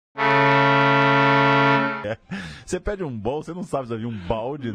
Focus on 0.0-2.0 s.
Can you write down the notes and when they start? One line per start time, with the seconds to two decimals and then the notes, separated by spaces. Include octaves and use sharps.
0.17 C#3 A3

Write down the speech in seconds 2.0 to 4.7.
é? Você pede um bol, você não sabe se vai vir um balde,